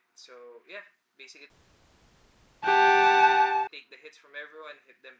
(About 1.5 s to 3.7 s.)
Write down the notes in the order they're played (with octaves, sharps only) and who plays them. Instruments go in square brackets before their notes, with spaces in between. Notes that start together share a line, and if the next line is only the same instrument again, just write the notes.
[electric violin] G4 F#5 [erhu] A5